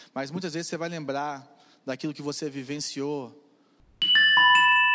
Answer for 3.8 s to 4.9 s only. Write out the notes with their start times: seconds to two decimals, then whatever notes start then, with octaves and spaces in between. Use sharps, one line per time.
4.02 F#7
4.15 A6
4.37 B5
4.55 E7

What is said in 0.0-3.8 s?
Mas muitas vezes você vai lembrar daquilo que você vivenciou,